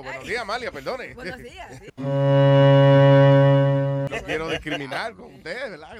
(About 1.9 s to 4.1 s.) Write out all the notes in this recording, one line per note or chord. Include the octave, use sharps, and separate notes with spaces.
C#3